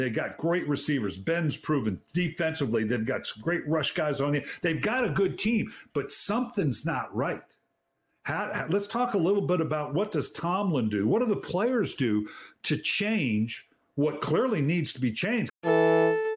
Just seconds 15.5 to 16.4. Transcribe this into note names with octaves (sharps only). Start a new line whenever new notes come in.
E3 A4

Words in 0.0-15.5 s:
They got great receivers. Ben's proven defensively. They've got some great rush guys on it. They've got a good team, but something's not right. How, how, let's talk a little bit about what does Tomlin do? What do the players do to change what clearly needs to be changed?